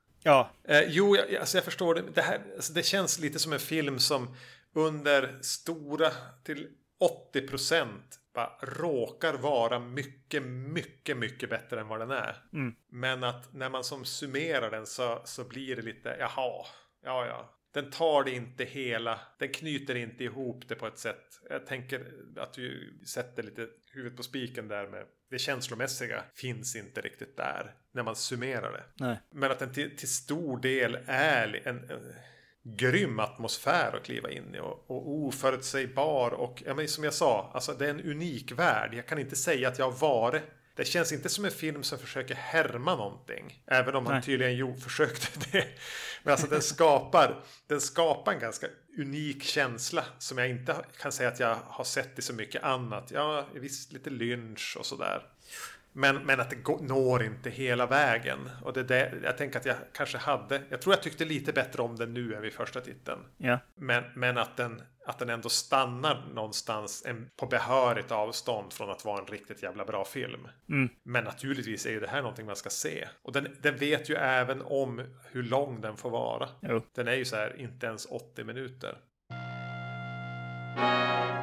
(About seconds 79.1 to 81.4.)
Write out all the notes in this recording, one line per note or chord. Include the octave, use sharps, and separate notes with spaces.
B1 F5
B2 G3 B3 C#4 F#4 D#5 F5 G#5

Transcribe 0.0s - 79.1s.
Ja, Eh, jo, jag, alltså jag förstår det. Det, här, alltså det känns lite som en film som under stora till 80 procent råkar vara mycket, mycket, mycket bättre än vad den är. Mm. Men att när man som summerar den så, så blir det lite, jaha, ja, ja. Den tar det inte hela, den knyter inte ihop det på ett sätt. Jag tänker att du sätter lite huvudet på spiken där med det känslomässiga finns inte riktigt där när man summerar det. nej. Men att den till, till stor del är en, en grym atmosfär att kliva in i och, och oförutsägbar och ja, men som jag sa, alltså det är en unik värld. Jag kan inte säga att jag har varit det känns inte som en film som försöker härma någonting. Även om han tydligen jo, försökte det. Men alltså den skapar, den skapar en ganska unik känsla. Som jag inte kan säga att jag har sett i så mycket annat. Ja, visst lite lynch och sådär. Men, men att det går, når inte hela vägen. Och det, det jag tänker att jag kanske hade. Jag tror jag tyckte lite bättre om den nu än vid första titeln. Ja. Men, men att, den, att den ändå stannar någonstans en, på behörigt avstånd från att vara en riktigt jävla bra film. Mm. Men naturligtvis är ju det här någonting man ska se. Och den, den vet ju även om hur lång den får vara. Jo. Den är ju så här inte ens 80 minuter.